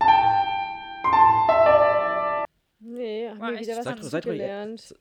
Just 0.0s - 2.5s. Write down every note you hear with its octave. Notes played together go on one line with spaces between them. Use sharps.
A5
G5
C6
A5
E5
D5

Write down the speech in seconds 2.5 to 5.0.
Nee, haben wir wieder was seid, seid gelernt.